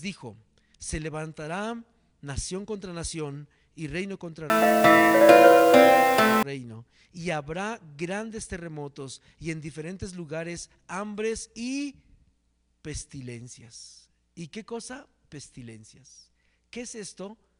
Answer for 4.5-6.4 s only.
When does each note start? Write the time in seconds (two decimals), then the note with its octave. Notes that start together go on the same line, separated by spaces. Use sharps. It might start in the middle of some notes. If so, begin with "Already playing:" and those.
Already playing: E3 A3
4.62 D#5 F5
4.84 E3 D#5 F5
5.14 C#5
5.21 D5
5.28 F4 B4 C#5
5.44 B4 C#5
5.73 C4 C5 D5
6.18 A3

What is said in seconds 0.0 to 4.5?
dijo, se levantará nación contra nación y reino contra